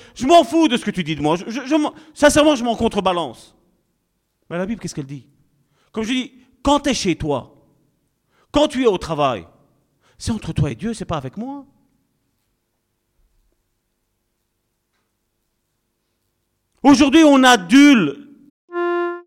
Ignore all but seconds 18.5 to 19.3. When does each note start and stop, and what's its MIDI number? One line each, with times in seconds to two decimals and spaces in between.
18.72 19.16 65